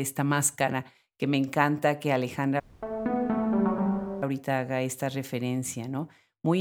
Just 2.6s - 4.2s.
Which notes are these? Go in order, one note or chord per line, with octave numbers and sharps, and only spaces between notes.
A3
B3
A3
G3
F#3
G3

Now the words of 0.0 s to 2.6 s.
esta máscara, que me encanta que Alejandra